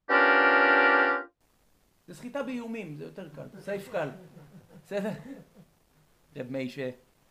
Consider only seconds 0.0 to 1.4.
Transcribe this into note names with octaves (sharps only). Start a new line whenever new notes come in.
B3 C#4 D4 F4 G4 A#4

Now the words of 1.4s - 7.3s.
זה סחיטה באיומים, זה יותר קל. סעיף קל. בסדר? רב מיישה.